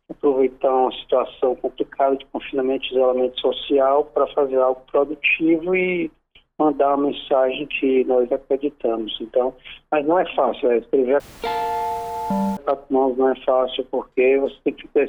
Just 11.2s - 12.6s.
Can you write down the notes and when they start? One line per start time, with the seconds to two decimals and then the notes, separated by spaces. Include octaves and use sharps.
11.44 A#4 F5 A5
12.30 G3